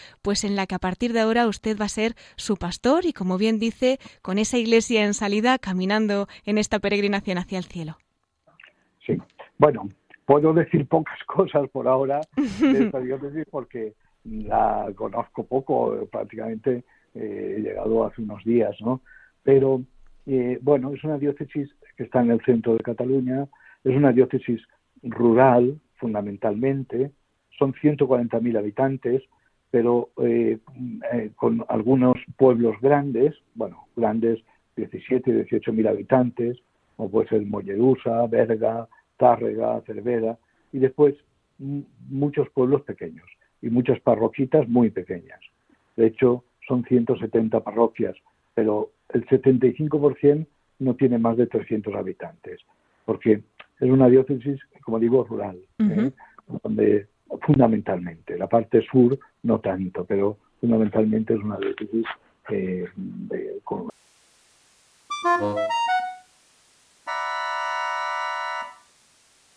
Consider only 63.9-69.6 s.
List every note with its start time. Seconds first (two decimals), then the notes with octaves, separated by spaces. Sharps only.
65.11 D6
65.25 F4
65.40 G#2
65.56 E5
65.70 A#5
65.88 F#5
67.07 D5 E5 F#5 A#5 B5